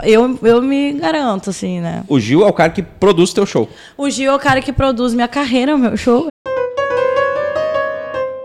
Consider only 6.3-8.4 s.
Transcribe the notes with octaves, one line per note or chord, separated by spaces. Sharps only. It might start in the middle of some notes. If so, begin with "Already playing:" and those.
C5
B4
C#5
B4
C5
C#5
D5
D#5
C#5
C5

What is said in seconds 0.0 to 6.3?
Eu, eu me garanto, assim, né? O Gil é o cara que produz teu show. O Gil é o cara que produz minha carreira, o meu show.